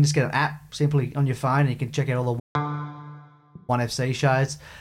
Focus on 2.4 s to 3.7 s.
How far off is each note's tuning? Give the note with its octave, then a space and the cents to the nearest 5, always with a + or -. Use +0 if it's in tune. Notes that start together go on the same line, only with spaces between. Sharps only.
D3 +5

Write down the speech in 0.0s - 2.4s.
just get an app simply on your phone and you can check out all the